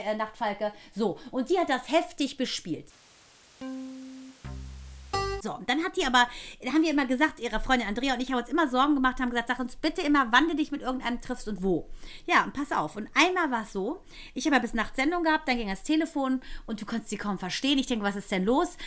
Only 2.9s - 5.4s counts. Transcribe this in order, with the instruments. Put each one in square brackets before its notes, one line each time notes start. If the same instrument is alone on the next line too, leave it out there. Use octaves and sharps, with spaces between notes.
[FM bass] C4
C2
[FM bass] G1 [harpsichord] G4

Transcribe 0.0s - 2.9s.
äh, Nachtfalke. So. Und die hat das heftig bespielt.